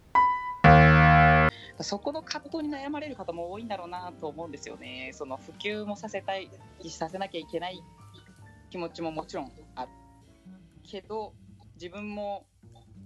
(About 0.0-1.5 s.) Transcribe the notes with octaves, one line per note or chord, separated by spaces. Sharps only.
B5
D#2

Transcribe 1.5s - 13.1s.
そこの葛藤に悩まれる方も多いんだろうなと思うんですよね。その普及もさせたいさせなきゃいけない気持ちももちろんあるけど自分も